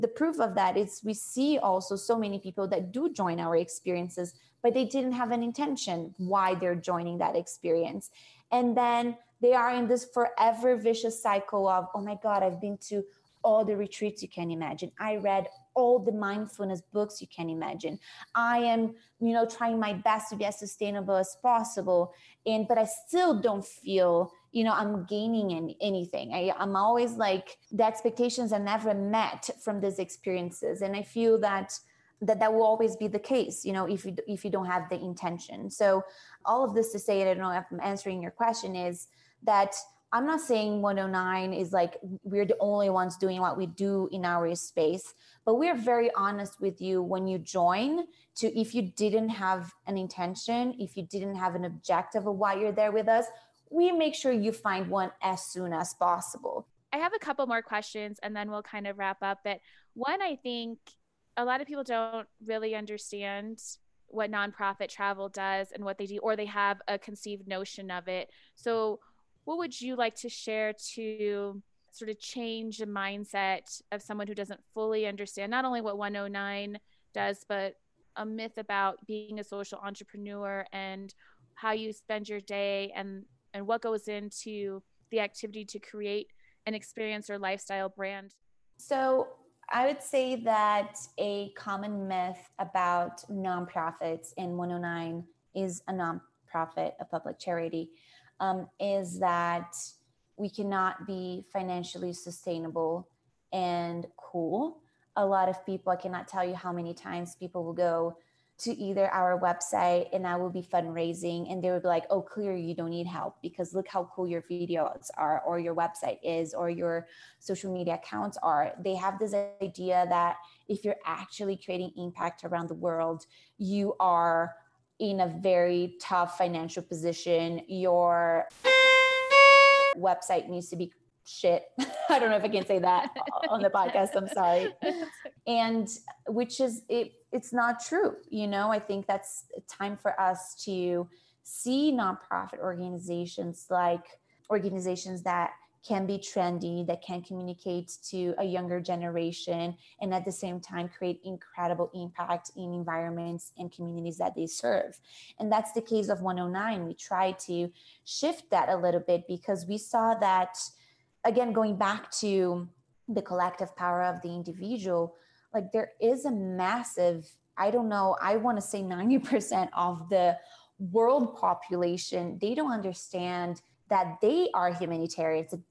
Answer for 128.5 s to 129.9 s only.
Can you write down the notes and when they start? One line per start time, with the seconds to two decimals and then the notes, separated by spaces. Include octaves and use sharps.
128.64 C5
129.30 C#5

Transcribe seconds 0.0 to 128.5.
the proof of that is we see also so many people that do join our experiences, but they didn't have an intention why they're joining that experience. And then they are in this forever vicious cycle of, oh my God, I've been to all the retreats you can imagine. I read all the mindfulness books you can imagine. I am, you know, trying my best to be as sustainable as possible. And but I still don't feel, you know, I'm gaining any, anything. I, I'm always like the expectations are never met from these experiences. And I feel that that that will always be the case you know if you if you don't have the intention so all of this to say and i don't know if i'm answering your question is that I'm not saying 109 is like we're the only ones doing what we do in our space, but we're very honest with you when you join to if you didn't have an intention, if you didn't have an objective of why you're there with us, we make sure you find one as soon as possible. I have a couple more questions and then we'll kind of wrap up. But one, I think a lot of people don't really understand what nonprofit travel does and what they do, or they have a conceived notion of it. So, what would you like to share to sort of change the mindset of someone who doesn't fully understand not only what 109 does, but a myth about being a social entrepreneur and how you spend your day and and what goes into the activity to create an experience or lifestyle brand? So I would say that a common myth about nonprofits in 109 is a nonprofit, a public charity um, is that we cannot be financially sustainable and cool. A lot of people, I cannot tell you how many times people will go to either our website and I will be fundraising and they would be like, oh, clear, you don't need help because look how cool your videos are or your website is or your social media accounts are. They have this idea that if you're actually creating impact around the world, you are in a very tough financial position. Your